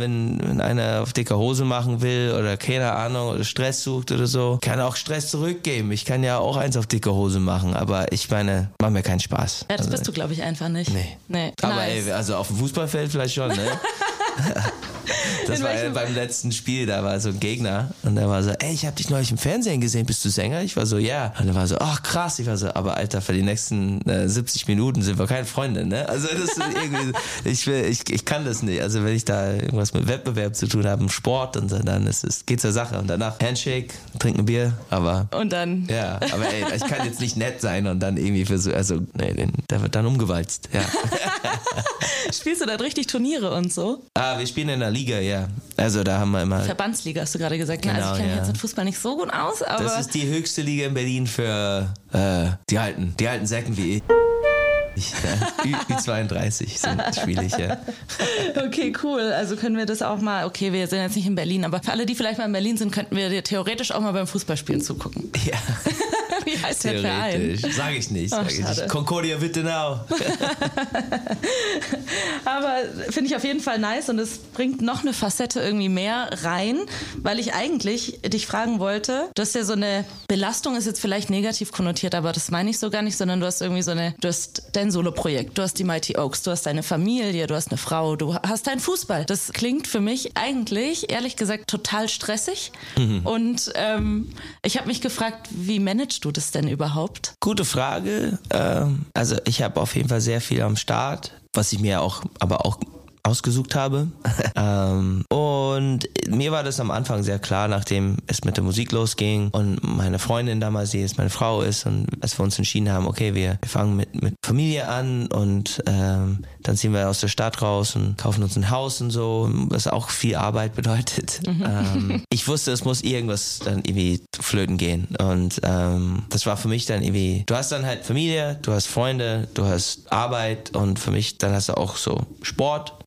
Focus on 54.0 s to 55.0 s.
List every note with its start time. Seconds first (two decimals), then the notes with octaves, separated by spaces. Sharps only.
54.09 A#4
54.42 D5